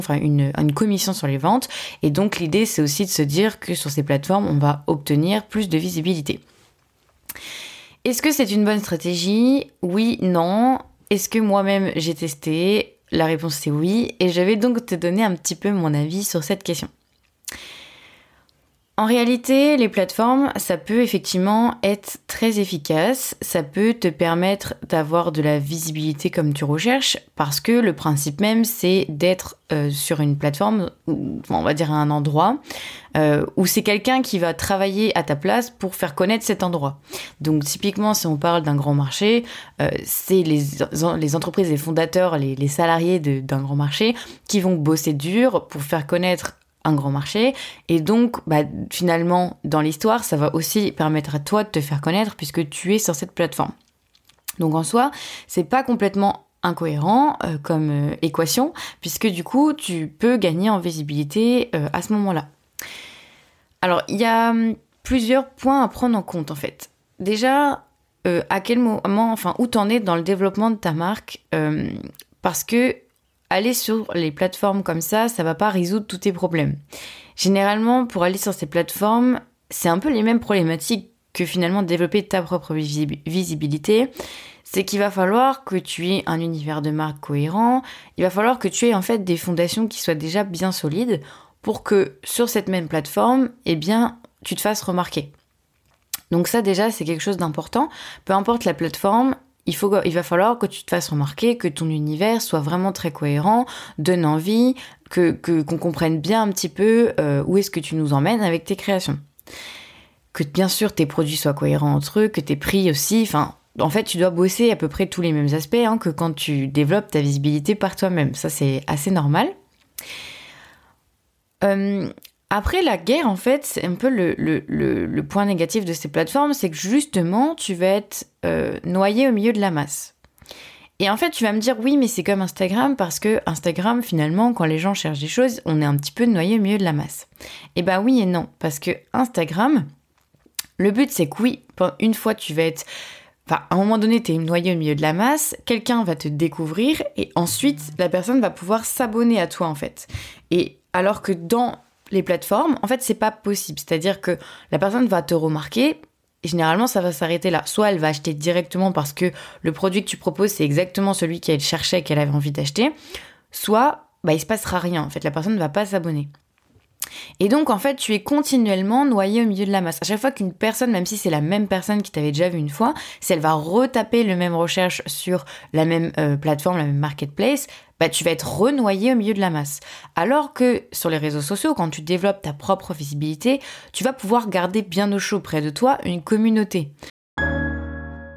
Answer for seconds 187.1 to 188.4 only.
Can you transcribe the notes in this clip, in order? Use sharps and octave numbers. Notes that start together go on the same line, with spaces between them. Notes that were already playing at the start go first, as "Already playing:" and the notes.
D#2 D#3 C#4 G#6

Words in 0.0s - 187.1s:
enfin une commission sur les ventes. Et donc l'idée, c'est aussi de se dire que sur ces plateformes, on va obtenir plus de visibilité. Est-ce que c'est une bonne stratégie? Oui, non. Est-ce que moi-même j'ai testé? La réponse c'est oui. Et je vais donc te donner un petit peu mon avis sur cette question. En réalité, les plateformes, ça peut effectivement être très efficace, ça peut te permettre d'avoir de la visibilité comme tu recherches, parce que le principe même, c'est d'être euh, sur une plateforme, on va dire un endroit, euh, où c'est quelqu'un qui va travailler à ta place pour faire connaître cet endroit. Donc typiquement, si on parle d'un grand marché, euh, c'est les, entreprises, les fondateurs, les salariés d'un grand marché qui vont bosser dur pour faire connaître un grand marché. Et donc, bah, finalement, dans l'histoire, ça va aussi permettre à toi de te faire connaître puisque tu es sur cette plateforme. Donc en soi, c'est pas complètement incohérent euh, comme euh, équation puisque du coup, tu peux gagner en visibilité euh, à ce moment-là. Alors, il y a hum, plusieurs points à prendre en compte en fait. Déjà, à quel moment, enfin, où t'en es dans le développement de ta marque parce que aller sur les plateformes comme ça, ça va pas résoudre tous tes problèmes. Généralement, pour aller sur ces plateformes, c'est un peu les mêmes problématiques que finalement développer ta propre visibilité. C'est qu'il va falloir que tu aies un univers de marque cohérent, il va falloir que tu aies en fait des fondations qui soient déjà bien solides pour que sur cette même plateforme, eh bien, tu te fasses remarquer. Donc ça déjà, c'est quelque chose d'important. Peu importe la plateforme, il, va falloir que tu te fasses remarquer, que ton univers soit vraiment très cohérent, donne envie, que qu'on comprenne bien un petit peu euh, où est-ce que tu nous emmènes avec tes créations. Que bien sûr tes produits soient cohérents entre eux, que tes prix aussi, enfin en fait, tu dois bosser à peu près tous les mêmes aspects hein, que quand tu développes ta visibilité par toi-même. Ça, c'est assez normal. Euh, après la guerre, en fait, c'est un peu le, le, le, point négatif de ces plateformes, c'est que justement, tu vas être euh, noyé au milieu de la masse. Et en fait, tu vas me dire, oui, mais c'est comme Instagram, parce que Instagram, finalement, quand les gens cherchent des choses, on est un petit peu noyé au milieu de la masse. Et bah oui et non, parce que Instagram, le but, c'est que oui, une fois, tu vas être... Enfin, à un moment donné, tu es noyé au milieu de la masse, quelqu'un va te découvrir, et ensuite, la personne va pouvoir s'abonner à toi, en fait. Et alors que dans les plateformes, en fait, c'est pas possible. C'est-à-dire que la personne va te remarquer. Et généralement, ça va s'arrêter là. Soit elle va acheter directement parce que le produit que tu proposes, c'est exactement celui qu'elle cherchait, qu'elle avait envie d'acheter. Soit, bah, il se passera rien. En fait, la personne ne va pas s'abonner. Et donc, en fait, tu es continuellement noyé au milieu de la masse. À chaque fois qu'une personne, même si c'est la même personne qui t'avait déjà vu une fois, si elle va retaper le même recherche sur la même euh, plateforme, la même marketplace, bah, tu vas être renoyé au milieu de la masse. Alors que sur les réseaux sociaux, quand tu développes ta propre visibilité, tu vas pouvoir garder bien au chaud près de toi une communauté.